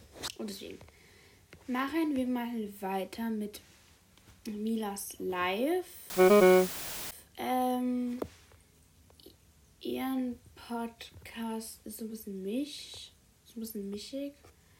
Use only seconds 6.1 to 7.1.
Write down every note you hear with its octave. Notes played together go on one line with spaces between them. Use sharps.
F#3
G#3
F#3